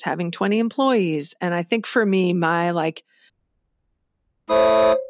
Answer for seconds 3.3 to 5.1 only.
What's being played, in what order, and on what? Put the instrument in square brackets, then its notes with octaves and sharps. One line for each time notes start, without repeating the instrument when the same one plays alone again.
[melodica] A3 E4 D#6 [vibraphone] C5 C#5